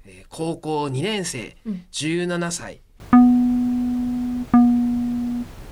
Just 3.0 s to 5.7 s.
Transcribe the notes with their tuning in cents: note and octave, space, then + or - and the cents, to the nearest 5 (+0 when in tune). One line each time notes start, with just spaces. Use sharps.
B3 -5
B3 -40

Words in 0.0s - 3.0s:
えー高校2年生、うん。17歳